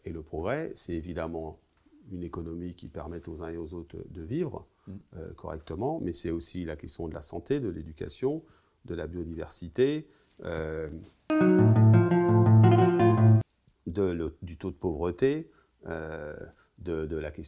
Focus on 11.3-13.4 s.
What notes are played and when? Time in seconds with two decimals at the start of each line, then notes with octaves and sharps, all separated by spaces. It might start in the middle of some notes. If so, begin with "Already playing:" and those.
Already playing: D#4
11.41 F#3
11.59 A2
11.76 A2
11.94 F3
12.11 F3
12.28 A2
12.46 A2
12.64 F3 F#4
12.71 F4
12.78 F#4
12.82 F3
12.99 A2 F4
13.17 A2